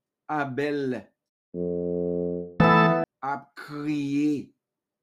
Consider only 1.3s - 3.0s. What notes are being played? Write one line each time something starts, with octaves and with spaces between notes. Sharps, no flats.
F2
E3 A3 B3 E4 A5 E6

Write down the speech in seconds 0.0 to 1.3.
Abel